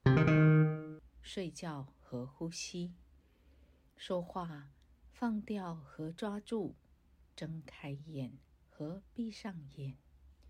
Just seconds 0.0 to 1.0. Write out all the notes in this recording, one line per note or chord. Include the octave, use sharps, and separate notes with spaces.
C3
D#3
D#3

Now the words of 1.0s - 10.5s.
睡觉和呼吸，说话、放掉和抓住，睁开眼和闭上眼。